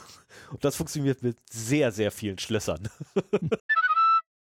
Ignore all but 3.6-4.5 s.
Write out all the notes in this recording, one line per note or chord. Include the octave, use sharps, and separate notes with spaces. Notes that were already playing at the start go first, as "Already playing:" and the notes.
A6
E6
F#6
D#6
E6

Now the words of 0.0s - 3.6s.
Und das funktioniert mit sehr, sehr vielen Schlössern.